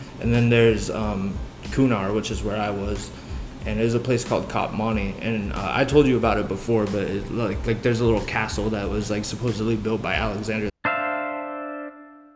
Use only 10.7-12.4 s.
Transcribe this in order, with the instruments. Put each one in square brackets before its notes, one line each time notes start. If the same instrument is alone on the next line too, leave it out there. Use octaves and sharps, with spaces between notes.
[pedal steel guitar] D4 C5 E5 F5